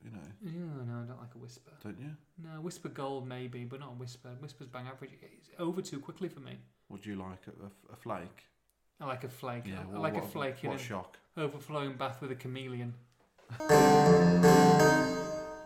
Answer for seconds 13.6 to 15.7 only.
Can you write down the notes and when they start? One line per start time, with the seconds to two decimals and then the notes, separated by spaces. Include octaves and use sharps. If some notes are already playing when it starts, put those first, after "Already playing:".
Already playing: D#4
13.69 D3 G3 C4
14.06 F2
14.43 D3 G3 C4
14.80 D#4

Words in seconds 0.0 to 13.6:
You know, Yeah, no, I don't like a Wispa. don't you? No, Wispa Gold maybe, but not a Wispa. Wispa's bang average. It's over too quickly for me. What do you like? A, a, a flake? I like a flake. I, I what- like a what- flake in What an shock! overflowing bath with a chameleon.